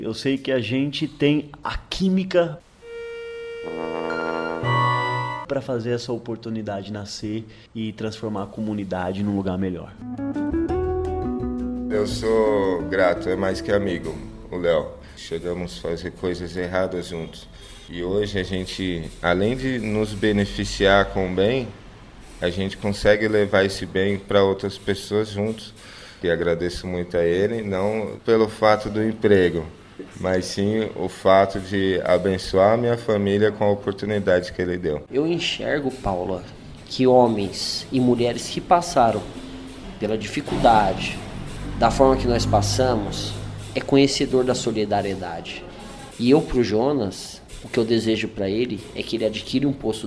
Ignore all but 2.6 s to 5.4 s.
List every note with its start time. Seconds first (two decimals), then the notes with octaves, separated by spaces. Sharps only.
2.84 A#4
3.64 E2
4.10 F6
4.63 B2 D4 D#4 C#5 D5 B5